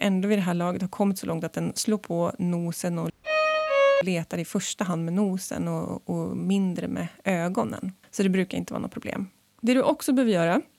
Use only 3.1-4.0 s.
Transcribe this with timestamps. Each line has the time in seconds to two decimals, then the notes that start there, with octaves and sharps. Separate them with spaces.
3.26 D#5
3.69 C#5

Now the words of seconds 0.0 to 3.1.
ändå vid det här laget ha kommit så långt att den slår på nosen och